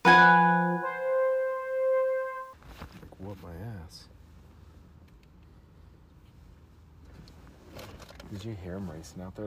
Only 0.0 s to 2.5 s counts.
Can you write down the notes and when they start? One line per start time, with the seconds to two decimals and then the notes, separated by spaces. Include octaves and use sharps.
0.05 F3 B4 F#5 G#5
0.82 C5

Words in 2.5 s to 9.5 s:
like whoop my ass. Did you hear them racing out there?